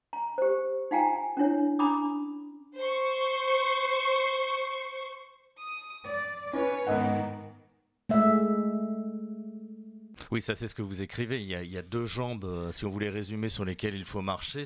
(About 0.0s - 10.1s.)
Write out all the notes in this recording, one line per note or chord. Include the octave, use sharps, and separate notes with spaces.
A#5
G4 C5
D#4 F4 F5 G5 G#5 A#5
C#4 D4 E4 C#5
C#4 D4 A#5 B5 D6 D#6
C5 C#6
D#6
D5
C#4 B4 C#5
G#2 D#3 B3 D#5 F#5
G#3 A3 E5